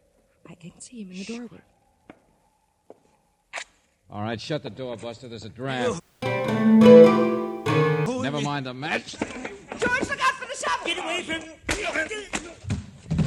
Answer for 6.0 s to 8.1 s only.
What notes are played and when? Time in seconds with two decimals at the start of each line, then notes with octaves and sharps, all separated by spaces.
6.22 G3 C4
6.44 D#2 A3
6.81 E3 G3 B4
7.04 F4 G4
7.66 D3 D#3 C#4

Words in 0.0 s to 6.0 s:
I can see him in the doorway. All right, shut the door, Buster. There's a draft.